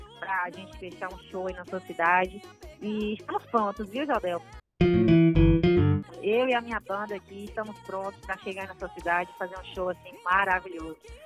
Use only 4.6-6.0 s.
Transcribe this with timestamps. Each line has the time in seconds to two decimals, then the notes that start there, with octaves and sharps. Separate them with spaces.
4.81 F3
4.94 A2
5.08 E3
5.35 G1 E3
5.63 F3
5.77 G2 D3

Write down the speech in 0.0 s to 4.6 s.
para a gente fechar um show aí na sua cidade. E estamos prontos, viu, Jodel?